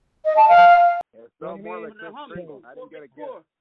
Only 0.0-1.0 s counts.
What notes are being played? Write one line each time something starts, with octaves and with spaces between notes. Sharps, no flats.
D#5
A5
F5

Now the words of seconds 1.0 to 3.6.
Yeah, it You know more I like? Chris Humble. Kringle. I didn't get a guess. Four.